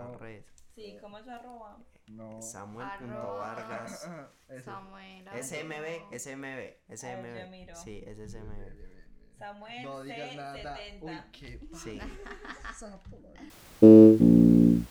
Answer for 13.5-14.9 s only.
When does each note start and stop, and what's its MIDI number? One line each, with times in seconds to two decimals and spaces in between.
13.83 14.12 45
14.20 14.79 34